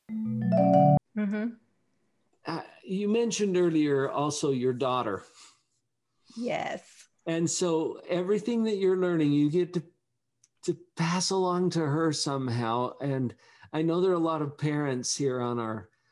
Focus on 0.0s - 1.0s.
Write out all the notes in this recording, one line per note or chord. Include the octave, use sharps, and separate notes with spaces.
A3
B2
F#3
E5
C#4 D5 F#5
D3 D5 F#5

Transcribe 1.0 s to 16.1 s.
Mm-hmm. Uh, you mentioned earlier also your daughter. Yes. And so everything that you're learning, you get to to pass along to her somehow. And I know there are a lot of parents here on our